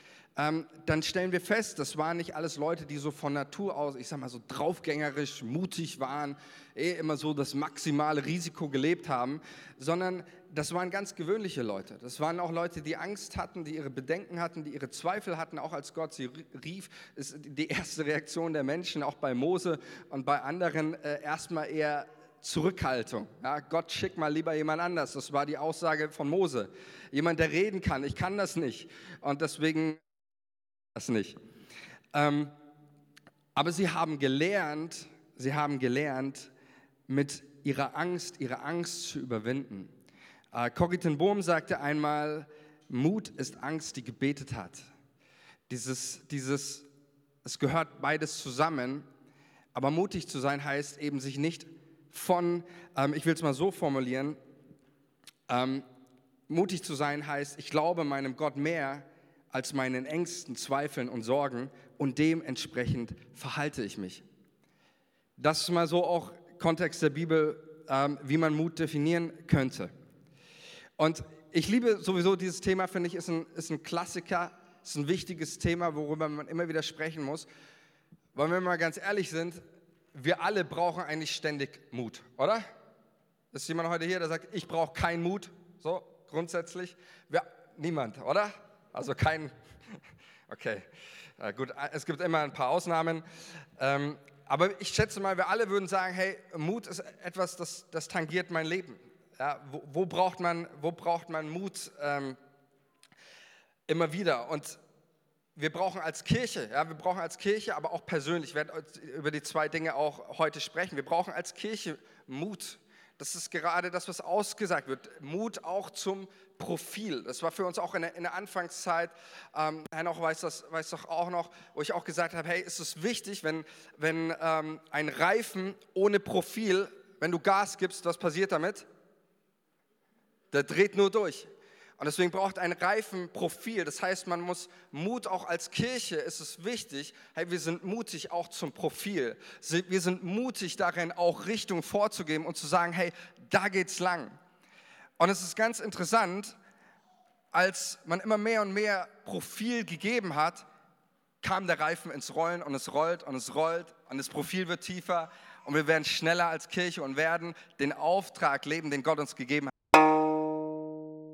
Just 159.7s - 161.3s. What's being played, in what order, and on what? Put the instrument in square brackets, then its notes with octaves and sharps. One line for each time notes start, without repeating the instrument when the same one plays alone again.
[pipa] D#3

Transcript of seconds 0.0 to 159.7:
ähm, dann stellen wir fest, das waren nicht alles Leute, die so von Natur aus, ich sag mal so draufgängerisch, mutig waren, eh immer so das maximale Risiko gelebt haben, sondern das waren ganz gewöhnliche Leute. Das waren auch Leute, die Angst hatten, die ihre Bedenken hatten, die ihre Zweifel hatten, auch als Gott sie rief. Ist die erste Reaktion der Menschen, auch bei Mose und bei anderen, äh, erstmal eher Zurückhaltung. Ja, Gott schick mal lieber jemand anders. Das war die Aussage von Mose. Jemand, der reden kann. Ich kann das nicht. Und deswegen das nicht. Ähm, aber sie haben gelernt, sie haben gelernt, mit ihrer Angst, ihre Angst zu überwinden. Äh, Corrie Bohm sagte einmal, Mut ist Angst, die gebetet hat. Dieses, dieses, es gehört beides zusammen, aber mutig zu sein heißt eben sich nicht von, ähm, ich will es mal so formulieren, ähm, mutig zu sein heißt, ich glaube meinem Gott mehr als meinen Ängsten, Zweifeln und Sorgen und dementsprechend verhalte ich mich. Das ist mal so auch Kontext der Bibel, ähm, wie man Mut definieren könnte. Und ich liebe sowieso dieses Thema, finde ich, ist ein, ist ein Klassiker, ist ein wichtiges Thema, worüber man immer wieder sprechen muss. Weil wenn wir mal ganz ehrlich sind, wir alle brauchen eigentlich ständig Mut, oder? Ist jemand heute hier, der sagt, ich brauche keinen Mut? So, grundsätzlich. Wir, niemand, oder? Also kein, okay, äh, gut, es gibt immer ein paar Ausnahmen. Ähm, aber ich schätze mal, wir alle würden sagen, hey, Mut ist etwas, das, das tangiert mein Leben. Ja, wo, wo, braucht man, wo braucht man Mut ähm, immer wieder? Und wir brauchen als Kirche, ja, wir brauchen als Kirche, aber auch persönlich, ich werde über die zwei Dinge auch heute sprechen. Wir brauchen als Kirche Mut. Das ist gerade das, was ausgesagt wird. Mut auch zum Profil. Das war für uns auch in der, in der Anfangszeit. Ähm, Henoch weiß das weiß doch auch noch, wo ich auch gesagt habe: Hey, ist es wichtig, wenn, wenn ähm, ein Reifen ohne Profil, wenn du Gas gibst, was passiert damit? Der dreht nur durch. Und deswegen braucht ein reifen Profil. Das heißt, man muss Mut auch als Kirche, ist es wichtig, hey, wir sind mutig auch zum Profil. Wir sind mutig darin, auch Richtung vorzugeben und zu sagen, hey, da geht's lang. Und es ist ganz interessant, als man immer mehr und mehr Profil gegeben hat, kam der Reifen ins Rollen und es rollt und es rollt und das Profil wird tiefer und wir werden schneller als Kirche und werden den Auftrag leben, den Gott uns gegeben